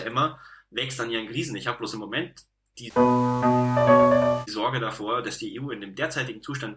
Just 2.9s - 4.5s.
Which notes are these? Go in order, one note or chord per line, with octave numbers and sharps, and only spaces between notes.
B2 B4
B2
D5
B2 C#5
C#5
D5
D5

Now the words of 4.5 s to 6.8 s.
Sorge davor, dass die EU in dem derzeitigen Zustand,